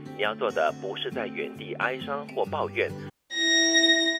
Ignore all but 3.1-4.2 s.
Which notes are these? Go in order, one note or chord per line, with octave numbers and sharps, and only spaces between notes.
E4 A#6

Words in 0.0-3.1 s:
你要做的不是在原地哀伤或抱怨，